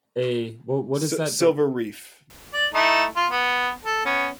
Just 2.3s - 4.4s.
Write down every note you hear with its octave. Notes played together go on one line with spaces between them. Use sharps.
D5
A3 D#4 E4
F4
B3
A4
B3 C#4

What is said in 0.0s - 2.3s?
a what, what is Sil- that Silver Reef.